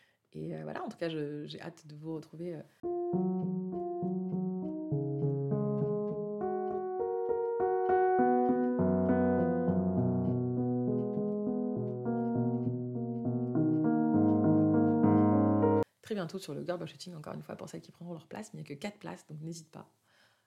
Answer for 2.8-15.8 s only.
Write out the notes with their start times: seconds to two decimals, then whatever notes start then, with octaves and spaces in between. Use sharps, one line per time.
2.83 F4
3.13 F#3
3.42 F#3
3.72 F4
4.02 F#3
4.32 F#3
4.62 D#4
4.91 C#3
5.22 C#3
5.51 G#3
5.81 G#3
6.11 G#3
6.41 F#4
6.71 F#4
6.99 A#4
7.29 A#4
7.60 F#4
7.89 F#4
8.19 B3
8.49 B3
8.79 F#2
9.09 B3
9.38 F3
9.68 F#2
9.97 B2
10.27 B2
10.57 B3
10.87 G#3
11.17 G#3
11.47 B3
11.76 B2
12.05 A#3
12.35 B2
12.66 B2
12.95 A#3
13.25 B2
13.55 D#3
13.84 A#3
14.14 G#2
14.44 D#3
14.74 A#3
15.03 G#2
15.33 C#4
15.62 A#4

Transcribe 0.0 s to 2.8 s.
Et euh, voilà, en tout cas, j'ai hâte de vous retrouver euh,